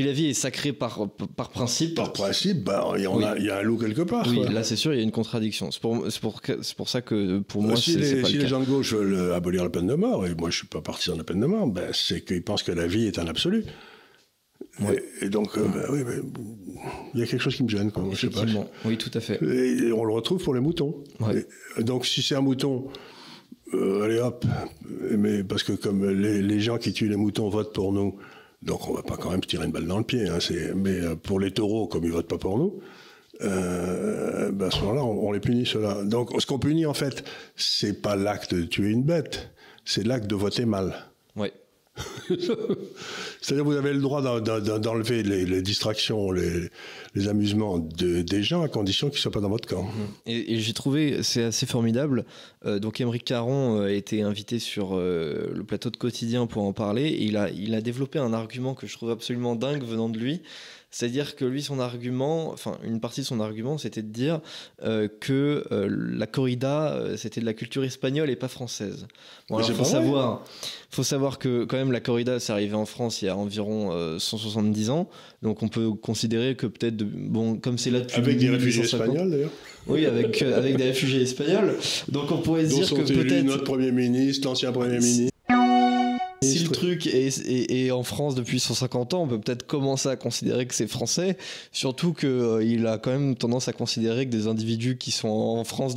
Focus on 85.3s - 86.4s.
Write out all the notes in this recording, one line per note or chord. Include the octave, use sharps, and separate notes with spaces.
B3 F#4 F#5